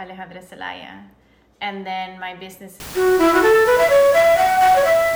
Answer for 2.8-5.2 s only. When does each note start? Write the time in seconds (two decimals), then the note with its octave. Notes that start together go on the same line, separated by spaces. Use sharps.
2.95 F#4
3.19 E4
3.34 F#4
3.42 A4
3.66 B4
3.78 E5
3.90 C#5
4.14 E5
4.37 F#5
4.61 F#5
4.76 C#5
4.84 E5